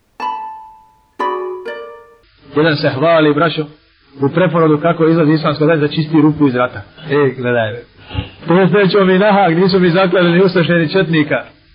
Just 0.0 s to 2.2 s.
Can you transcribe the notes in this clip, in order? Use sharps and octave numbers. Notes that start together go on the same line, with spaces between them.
A5 B5
F#4 G#4 D5 B5
A#4 D5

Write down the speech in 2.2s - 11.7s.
jedan se hvali, braćo, u preporodu kako izlazi islamska zajednica čisti ruku iz rata. E, gledaj, to je znači stećo mi nahak, nisu mi zakladili ni ustašeni četnika.